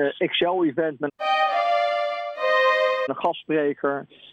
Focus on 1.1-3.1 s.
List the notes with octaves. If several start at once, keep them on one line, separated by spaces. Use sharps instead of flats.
D#5 G5
D5 F5
C5 D#5